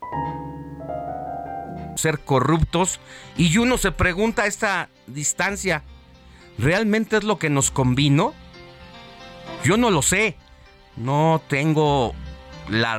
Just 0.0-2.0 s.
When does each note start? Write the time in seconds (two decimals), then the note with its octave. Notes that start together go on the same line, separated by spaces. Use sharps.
0.02 B5
0.12 D2 C#3 E3 G#5 A#5
0.80 E5
0.89 D#5 F5
1.08 E5 F#5
1.27 F5 G5
1.46 F5 G5
1.64 D#2 D#3 F#3 F5 G5